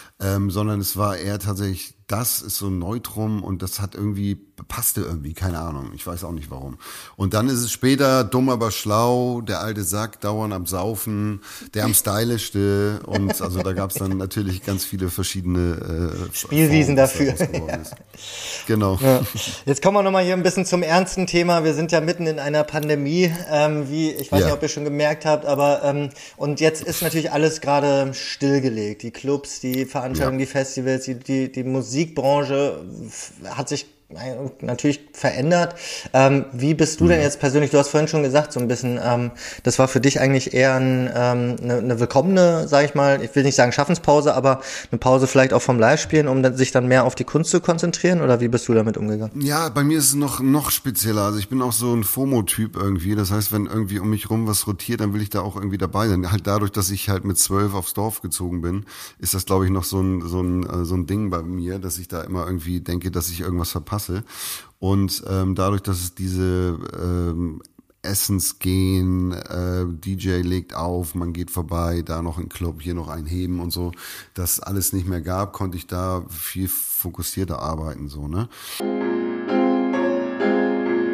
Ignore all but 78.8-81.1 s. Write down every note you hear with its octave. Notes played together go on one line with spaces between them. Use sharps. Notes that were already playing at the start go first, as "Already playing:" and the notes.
Already playing: G#3 C4 F4
A#2
G#3 C4 F4
A#2 C#5
G#3 C4 F4
A#2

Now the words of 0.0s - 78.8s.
ähm, sondern es war eher tatsächlich, das ist so ein Neutrum und das hat irgendwie, passte irgendwie, keine Ahnung, ich weiß auch nicht warum. Und dann ist es später dumm, aber schlau, der alte Sack, dauernd am Saufen, der am stylischste und also da gab es dann natürlich ganz viele verschiedene äh, Spielwiesen dafür. Ja. Genau. Ja. Jetzt kommen wir nochmal hier ein bisschen zum ernsten Thema. Wir sind ja mitten in einer Pandemie, ähm, wie, ich weiß ja. nicht, ob ihr schon gemerkt habt, aber ähm, und jetzt ist natürlich alles gerade stillgelegt. Die Clubs, die Veranstaltungen, die Festivals, die, die, die Musikbranche hat sich natürlich verändert. Ähm, wie bist du denn mhm. jetzt persönlich? Du hast vorhin schon gesagt, so ein bisschen, ähm, das war für dich eigentlich eher ein, ähm, eine, eine willkommene, sage ich mal, ich will nicht sagen Schaffenspause, aber eine Pause vielleicht auch vom Live-Spielen, um dann, sich dann mehr auf die Kunst zu konzentrieren? Oder wie bist du damit umgegangen? Ja, bei mir ist es noch, noch spezieller. Also ich bin auch so ein FOMO-Typ irgendwie. Das heißt, wenn irgendwie um mich rum was rotiert, dann will ich da auch irgendwie dabei sein. Halt dadurch, dass ich halt mit zwölf aufs Dorf gezogen bin, ist das, glaube ich, noch so ein, so ein, äh, so ein Ding bei mir, dass ich da immer irgendwie denke, dass ich irgendwas verpasse hasse. Und ähm, dadurch, dass es diese ähm, Essens gehen, äh, DJ legt auf, man geht vorbei, da noch ein Club, hier noch ein Heben und so, das alles nicht mehr gab, konnte ich da viel fokussierter arbeiten, so, ne?